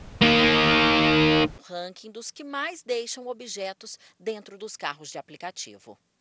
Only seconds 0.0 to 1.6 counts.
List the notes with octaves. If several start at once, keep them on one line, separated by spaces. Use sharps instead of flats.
D#3 A#3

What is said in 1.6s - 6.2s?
ranking dos que mais deixam objetos dentro dos carros de aplicativo.